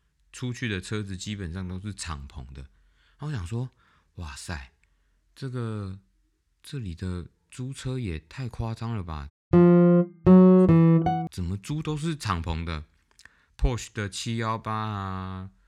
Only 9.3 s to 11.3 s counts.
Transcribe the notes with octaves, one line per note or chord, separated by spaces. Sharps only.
F3
F#3
E3
F#5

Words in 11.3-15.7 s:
怎么租都是敞篷的，Porsche 的七幺八啊